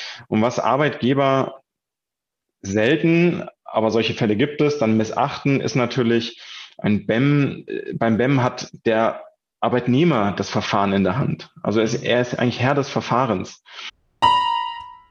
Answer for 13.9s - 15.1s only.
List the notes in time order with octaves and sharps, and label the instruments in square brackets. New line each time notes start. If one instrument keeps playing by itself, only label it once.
[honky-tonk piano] A#5 B5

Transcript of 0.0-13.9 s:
Und was Arbeitgeber selten, aber solche Fälle gibt es, dann missachten, ist natürlich, ein BEM, beim BEM hat der Arbeitnehmer das Verfahren in der Hand. Also er ist, eigentlich Herr des Verfahrens